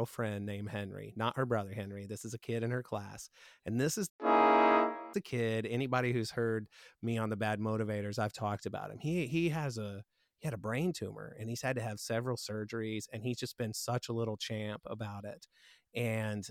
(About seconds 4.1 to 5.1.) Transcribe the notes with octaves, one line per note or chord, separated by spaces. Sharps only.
A#3 C#4 D#4 E4 G#4